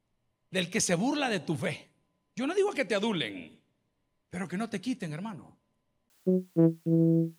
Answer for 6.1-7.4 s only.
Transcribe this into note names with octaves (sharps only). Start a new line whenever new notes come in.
F#3
E3
E3